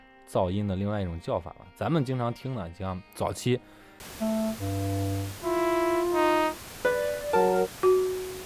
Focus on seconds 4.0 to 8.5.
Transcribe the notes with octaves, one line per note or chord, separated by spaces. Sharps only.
A3
G2
E4 F4
D#4
B4 D5
F#3 A#4 A5
F#4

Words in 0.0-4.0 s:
噪音的另外一种叫法吧。咱们经常听的，像早期